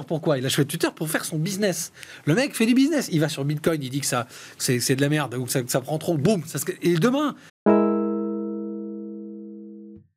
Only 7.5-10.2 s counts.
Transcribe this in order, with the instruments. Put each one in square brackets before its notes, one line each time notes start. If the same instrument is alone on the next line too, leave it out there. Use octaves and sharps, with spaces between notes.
[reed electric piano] G#3 E4 A#4 E6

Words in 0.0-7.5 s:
Pourquoi? Il achète Twitter pour faire son business. Le mec fait du business. Il va sur Bitcoin, il dit que ça, c'est c'est de la merde ou que ça, que ça prend trop. Boum. ça se- Et demain,